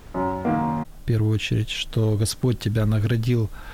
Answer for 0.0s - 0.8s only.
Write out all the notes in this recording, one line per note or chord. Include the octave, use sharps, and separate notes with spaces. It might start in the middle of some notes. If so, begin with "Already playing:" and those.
F#2
D#3 A#3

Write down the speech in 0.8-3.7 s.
в первую очередь, что Господь тебя наградил